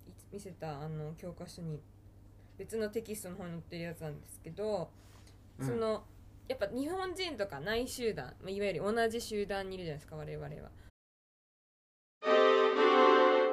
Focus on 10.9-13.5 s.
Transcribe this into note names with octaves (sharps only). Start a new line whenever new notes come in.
C4 G4 A4 D#5
C4 D4 F#4 G4 A4 C5